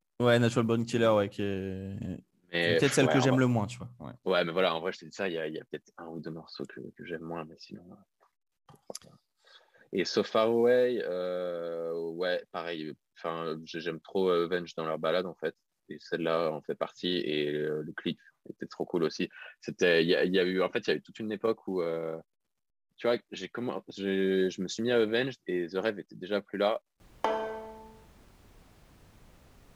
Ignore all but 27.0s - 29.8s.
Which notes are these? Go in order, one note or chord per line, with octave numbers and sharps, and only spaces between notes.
A3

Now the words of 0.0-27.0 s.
Ouais, Natural Born Killer, ouais, qui est, peut-être celle que j'aime le moins, tu vois. Ouais. ouais. mais voilà, en vrai, je te dis ça, il y a, a peut-être un ou deux morceaux que, que j'aime moins, mais sinon. Et So Far Away, euh, ouais, pareil, enfin, j'aime trop euh, Venge dans leur balade, en fait. Et celle-là en fait partie, et euh, le clip c'était trop cool aussi. C'était, il y, a eu, en fait, il y a eu toute une époque où, euh, tu vois, j'ai comment, je me suis mis à Avenged et The Rêve était déjà plus là.